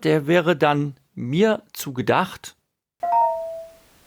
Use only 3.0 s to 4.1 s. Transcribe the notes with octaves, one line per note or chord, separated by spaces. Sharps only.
F5
A#5
E5